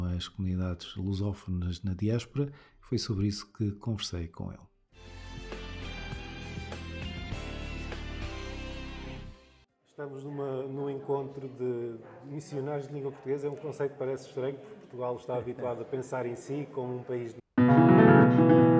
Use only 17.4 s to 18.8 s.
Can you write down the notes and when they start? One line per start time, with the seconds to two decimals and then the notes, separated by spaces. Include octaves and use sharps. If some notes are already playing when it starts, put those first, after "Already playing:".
17.58 B2
17.68 C#3
17.77 E3
17.89 F#3
17.98 A3
18.08 C#3
18.19 B2
18.38 E3
18.49 E3
18.58 B2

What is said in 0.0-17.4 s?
as comunidades lusófonas na diáspora. Foi sobre isso que conversei com ele. Estamos numa, num encontro de missionários de língua portuguesa. É um conceito que parece estranho, porque Portugal está habituado a pensar em si como um país de